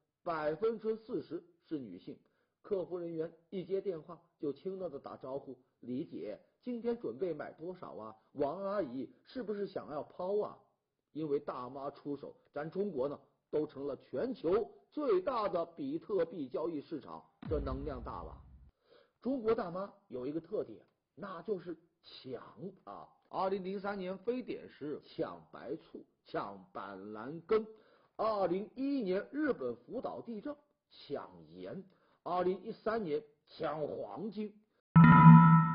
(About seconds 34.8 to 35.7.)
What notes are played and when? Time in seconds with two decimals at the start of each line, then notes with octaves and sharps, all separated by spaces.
34.96 E3
35.04 A#3
35.12 E3